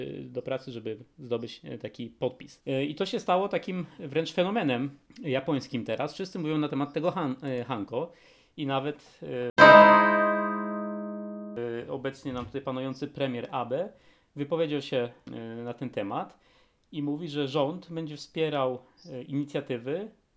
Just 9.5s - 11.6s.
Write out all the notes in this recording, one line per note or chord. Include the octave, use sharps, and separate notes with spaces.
G#3 D#4 E4 C5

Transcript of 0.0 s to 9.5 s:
do pracy, żeby zdobyć taki podpis. I to się stało takim wręcz fenomenem japońskim teraz. Wszyscy mówią na temat tego han, hanko i nawet